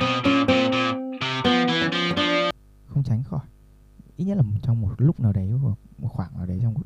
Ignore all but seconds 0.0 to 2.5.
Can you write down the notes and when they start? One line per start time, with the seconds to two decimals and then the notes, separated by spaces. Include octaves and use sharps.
0.01 B2 C4
0.24 A#2 C#4
0.48 A#2 C4
0.72 A#2
1.21 C3
1.45 F3 B3
1.69 E3
1.81 C#4
1.93 F3
2.11 C#4
2.17 F3 D4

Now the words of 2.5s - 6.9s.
không tránh khỏi. Ít nhất là trong một lúc nào đấy hoặc một khoảng nào đấy trong cuộc